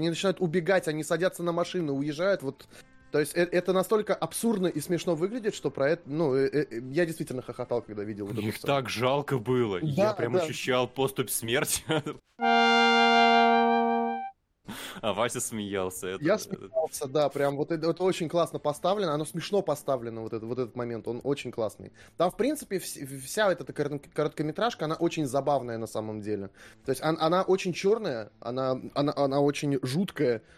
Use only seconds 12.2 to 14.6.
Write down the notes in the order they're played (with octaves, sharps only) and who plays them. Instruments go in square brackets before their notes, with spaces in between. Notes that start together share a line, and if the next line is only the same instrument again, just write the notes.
[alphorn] A#3 [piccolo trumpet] F5 [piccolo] G5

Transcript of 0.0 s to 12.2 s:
они начинают убегать, они садятся на машину, уезжают, вот то есть э- это настолько абсурдно и смешно выглядит, что про это, ну, э- э, я действительно хохотал, когда видел эту Их так жалко было. Да, я прям да. ощущал поступь смерти,